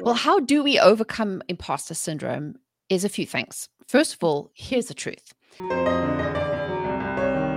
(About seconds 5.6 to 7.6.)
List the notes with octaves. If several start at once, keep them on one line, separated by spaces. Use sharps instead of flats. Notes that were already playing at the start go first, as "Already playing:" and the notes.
Already playing: F#3
F2 C5
F2 D#5
D3
E2 D#5
E2 D5
E2
F#3
C2
C2
C2 C#5
D#3